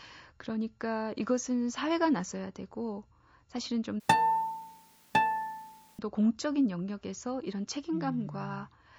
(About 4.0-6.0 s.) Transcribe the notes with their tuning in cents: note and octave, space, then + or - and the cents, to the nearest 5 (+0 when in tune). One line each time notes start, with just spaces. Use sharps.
A5 +25
A5 +0